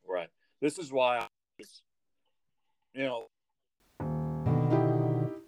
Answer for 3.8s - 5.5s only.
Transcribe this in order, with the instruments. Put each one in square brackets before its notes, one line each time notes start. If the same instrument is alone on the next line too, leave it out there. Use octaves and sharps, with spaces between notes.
[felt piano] D#1
[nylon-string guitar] B2 D3 D#3
[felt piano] D#4 E4 G4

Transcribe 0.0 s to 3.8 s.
Right. This is why I was, you know,